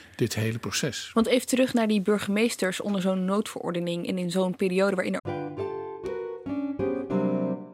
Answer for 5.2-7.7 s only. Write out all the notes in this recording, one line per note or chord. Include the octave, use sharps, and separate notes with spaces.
D3 D4 F4 B4 G5
F4 G4 A4 E5 A5
F#4 G4 A#4 B4
C#4 D4
B3 C#4 G4 G#4 C5
C3 F#3 G3 A#3 C4 D4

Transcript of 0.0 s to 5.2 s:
dit hele proces. Want even terug naar die burgemeesters onder zo'n noodverordening en in zo'n periode waarin er